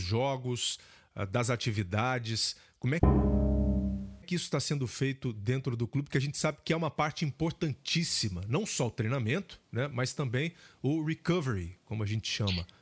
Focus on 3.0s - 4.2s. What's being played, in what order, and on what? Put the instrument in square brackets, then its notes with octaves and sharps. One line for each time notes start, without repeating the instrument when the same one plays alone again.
[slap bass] C2 G2 G3 G#3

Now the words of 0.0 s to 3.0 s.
jogos, uh, das atividades? Como é